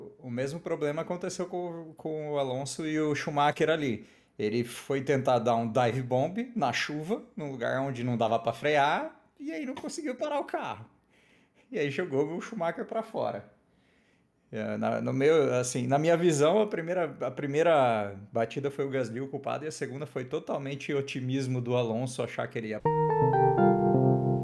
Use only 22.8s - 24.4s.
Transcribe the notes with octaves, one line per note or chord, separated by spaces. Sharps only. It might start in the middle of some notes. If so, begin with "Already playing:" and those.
D#3 A#4 A#5
A4 A5
C3
G4 G5
G3 F4 F5
C3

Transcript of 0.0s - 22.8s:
o mesmo problema aconteceu com, com o Alonso e o Schumacher ali. Ele foi tentar dar um dive bomb na chuva, num lugar onde não dava para frear, e aí não conseguiu parar o carro. E aí jogou o Schumacher para fora. É, na, no meu, assim, na minha visão, a primeira, a primeira batida foi o Gasly o culpado e a segunda foi totalmente otimismo do Alonso achar que ele ia